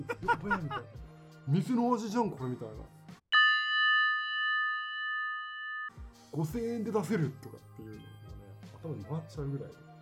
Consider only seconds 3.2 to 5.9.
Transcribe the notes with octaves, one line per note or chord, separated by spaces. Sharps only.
D#6 A6 F#7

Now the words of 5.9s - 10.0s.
5000円で出せるとかっていうのがね 頭に回っちゃうぐらい